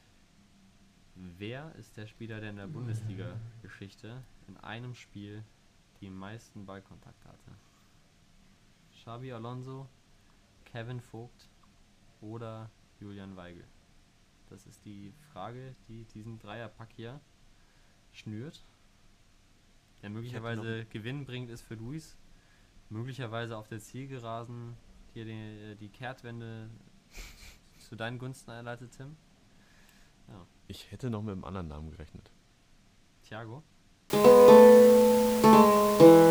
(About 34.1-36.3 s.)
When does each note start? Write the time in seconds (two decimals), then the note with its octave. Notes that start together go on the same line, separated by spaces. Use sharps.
34.13 G#3
34.24 B3
34.48 A3
35.44 A3
35.53 G#3
36.00 E3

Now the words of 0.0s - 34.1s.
Wer ist der Spieler, der in der Bundesliga-Geschichte in einem Spiel die meisten Ballkontakte hatte? Xabi Alonso, Kevin Vogt oder Julian Weigel? Das ist die Frage, die diesen Dreierpack hier schnürt. Der möglicherweise Gewinn bringt, ist für Luis. Möglicherweise auf der Zielgeraden hier die, die Kehrtwende zu deinen Gunsten einleitet, Tim. Ich hätte noch mit einem anderen Namen gerechnet. Thiago?